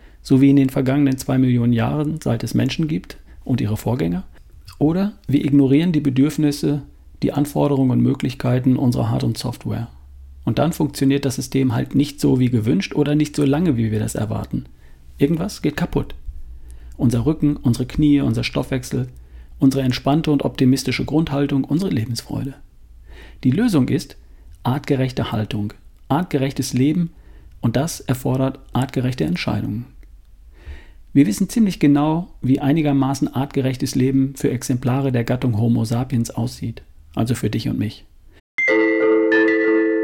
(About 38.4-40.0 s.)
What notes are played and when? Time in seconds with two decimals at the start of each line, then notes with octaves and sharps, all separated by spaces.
38.58 C7
38.68 E4 A4 C5 B6
39.00 E4 A4 C5
39.32 E4 A4 C5 A6
39.48 B6
39.65 E4 A4 C5